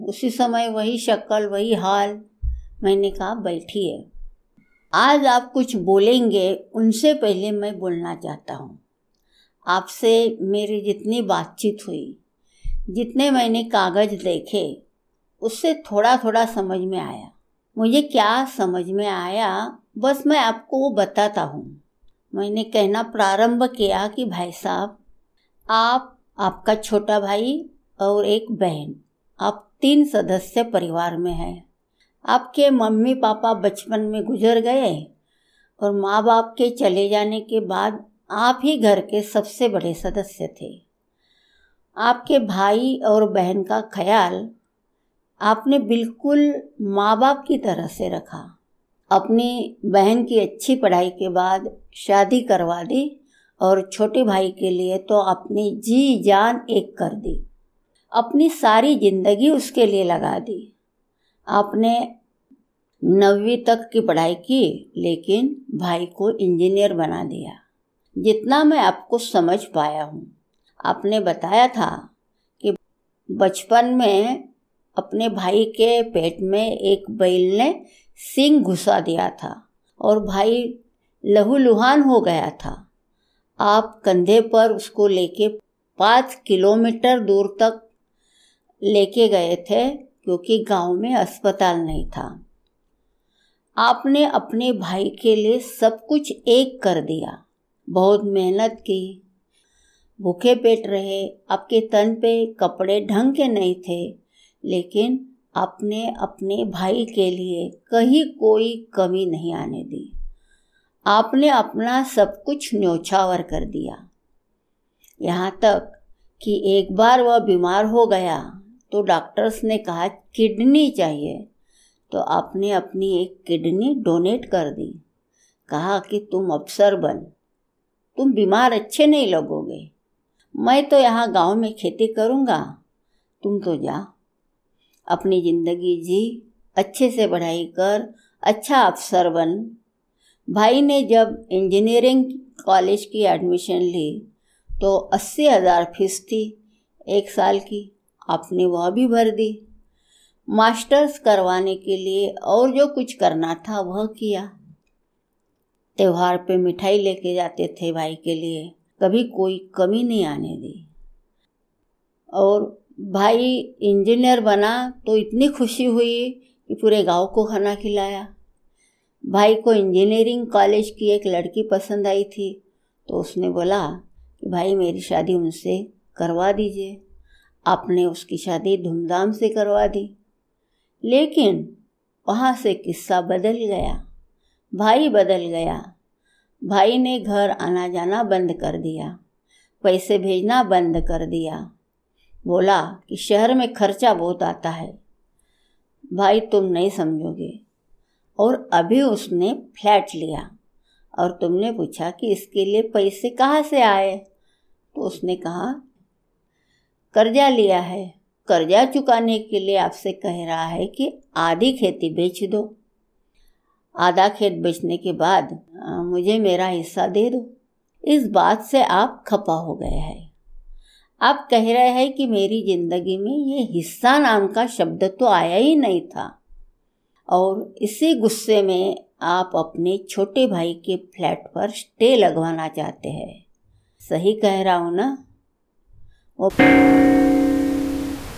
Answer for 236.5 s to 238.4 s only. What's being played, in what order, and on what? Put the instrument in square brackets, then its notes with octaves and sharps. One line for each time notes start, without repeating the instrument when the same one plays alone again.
[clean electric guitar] C#4 D#4 F#4 A#4 C5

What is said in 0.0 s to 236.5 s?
उसी समय वही शक्ल, वही हाल मैंने कहा बैठिए आज आप कुछ बोलेंगे, उनसे पहले मैं बोलना चाहता हूँ। आपसे मेरी जितनी बातचीत हुई, जितने मैंने कागज़ देखे, उससे थोड़ा थोड़ा समझ में आया। मुझे क्या समझ में आया, बस मैं आपको वो बताता हूँ। मैंने कहना प्रारंभ किया कि, भाई साहब, आप, आपका छोटा भाई और एक बहन, आप तीन सदस्य परिवार में हैं। आपके मम्मी पापा बचपन में गुजर गए और माँ बाप के चले जाने के बाद आप ही घर के सबसे बड़े सदस्य थे। आपके भाई और बहन का ख्याल आपने बिल्कुल माँ बाप की तरह से रखा। अपनी बहन की अच्छी पढ़ाई के बाद शादी करवा दी और छोटे भाई के लिए तो अपनी जी जान एक कर दी। अपनी सारी ज़िंदगी उसके लिए लगा दी। आपने नवीं तक की पढ़ाई की, लेकिन भाई को इंजीनियर बना दिया। जितना मैं आपको समझ पाया हूँ। आपने बताया था कि बचपन में अपने भाई के पेट में एक बैल ने सिंग घुसा दिया था और भाई लहूलुहान हो गया था। आप कंधे पर उसको लेके पाँच किलोमीटर दूर तक लेके गए थे, क्योंकि गाँव में अस्पताल नहीं था। आपने अपने भाई के लिए सब कुछ एक कर दिया। बहुत मेहनत की। भूखे पेट रहे, आपके तन पे कपड़े ढंग के नहीं थे, लेकिन आपने अपने भाई के लिए कहीं कोई कमी नहीं आने दी। आपने अपना सब कुछ न्योछावर कर दिया। यहाँ तक कि एक बार वह बीमार हो गया तो डॉक्टर्स ने कहा, किडनी चाहिए। तो आपने अपनी एक किडनी डोनेट कर दी। कहा कि, तुम अफसर बन तुम बीमार अच्छे नहीं लगोगे। मैं तो यहाँ गाँव में खेती करूँगा। तुम तो जा। अपनी ज़िंदगी जी, अच्छे से पढ़ाई कर अच्छा अफसर बन। भाई ने जब इंजीनियरिंग कॉलेज की एडमिशन ली तो अस्सी हज़ार फ़ीस थी एक साल की। आपने वह भी भर दी। मास्टर्स करवाने के लिए और जो कुछ करना था वह किया। त्यौहार पे मिठाई लेके जाते थे भाई के लिए। कभी कोई कमी नहीं आने दी। और भाई इंजीनियर बना तो इतनी खुशी हुई कि पूरे गाँव को खाना खिलाया। भाई को इंजीनियरिंग कॉलेज की एक लड़की पसंद आई थी तो उसने बोला कि भाई मेरी शादी उनसे करवा दीजिए। आपने उसकी शादी धूमधाम से करवा दी। लेकिन वहाँ से किस्सा बदल गया। भाई बदल गया। भाई ने घर आना जाना बंद कर दिया। पैसे भेजना बंद कर दिया। बोला कि शहर में खर्चा बहुत आता है। भाई तुम नहीं समझोगे। और अभी उसने फ्लैट लिया। और तुमने पूछा कि इसके लिए पैसे कहाँ से आए? तो उसने कहा, कर्जा लिया है। कर्जा चुकाने के लिए आपसे कह रहा है कि आधी खेती बेच दो। आधा खेत बेचने के बाद मुझे मेरा हिस्सा दे दो। इस बात से आप खपा हो गए हैं। आप कह रहे हैं कि मेरी ज़िंदगी में ये हिस्सा नाम का शब्द तो आया ही नहीं था। और इसी गुस्से में आप अपने छोटे भाई के फ्लैट पर स्टे लगवाना चाहते हैं। सही कह रहा हूँ ना? वो